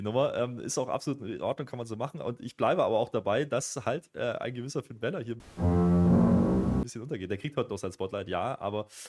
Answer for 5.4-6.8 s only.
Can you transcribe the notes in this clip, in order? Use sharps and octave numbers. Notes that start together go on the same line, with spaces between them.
F2
F#1
C2